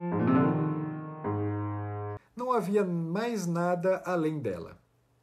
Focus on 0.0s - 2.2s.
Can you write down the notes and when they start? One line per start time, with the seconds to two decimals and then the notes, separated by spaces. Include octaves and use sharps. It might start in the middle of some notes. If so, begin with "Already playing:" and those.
Already playing: F3
0.12 G#2
0.19 A#2
0.27 C3
0.35 D3
0.43 D#3
1.24 G#2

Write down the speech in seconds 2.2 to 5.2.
não havia mais nada além dela.